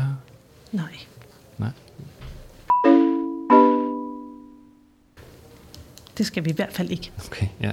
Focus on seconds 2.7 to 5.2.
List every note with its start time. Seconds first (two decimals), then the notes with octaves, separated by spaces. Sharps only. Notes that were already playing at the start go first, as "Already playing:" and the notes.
Already playing: B5
2.84 C#4 E4 A4 C#5 F5
3.50 B3 D4 G4 B4 D#5 B5